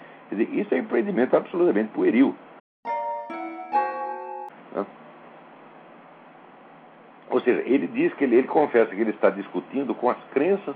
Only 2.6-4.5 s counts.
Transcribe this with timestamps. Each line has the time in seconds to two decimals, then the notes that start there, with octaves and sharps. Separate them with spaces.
2.85 D5 F5 A#5
3.30 E4 F#5
3.72 F#4 C5 G#5 A5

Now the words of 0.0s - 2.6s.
Quer dizer, isso é um empreendimento absolutamente pueril.